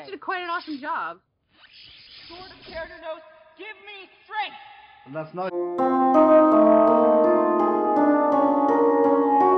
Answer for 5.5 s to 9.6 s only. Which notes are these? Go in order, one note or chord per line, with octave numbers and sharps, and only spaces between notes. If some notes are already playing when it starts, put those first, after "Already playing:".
Already playing: F3
C4
D#4
A3
A#3
F4
G#4
D4
C#4
A#4
C#4
F#4